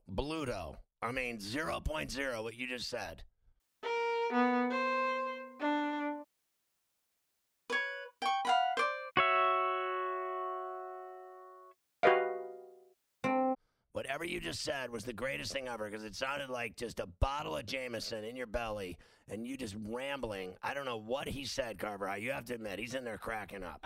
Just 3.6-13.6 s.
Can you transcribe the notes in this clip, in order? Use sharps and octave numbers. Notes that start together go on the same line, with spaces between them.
A#4
B3
C5
D4
B4 C#5
G5 C#6
F5 F#5 B5
C5 D5
F#4 C#5 E5
F#4 G4 B4 D#5 F5
C4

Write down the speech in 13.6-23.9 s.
Whatever you just said was the greatest thing ever because it sounded like just a bottle of Jameson in your belly and you just rambling. I don't know what he said, Carver. You have to admit, he's in there cracking up.